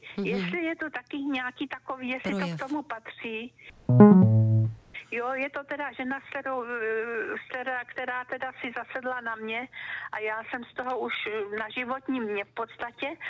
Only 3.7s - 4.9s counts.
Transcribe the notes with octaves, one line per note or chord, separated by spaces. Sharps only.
B2
G#3
F#3
A2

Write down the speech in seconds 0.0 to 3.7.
Mm-hmm. Jestli je to taky nějaký takový, jestli Projev. to k tomu patří,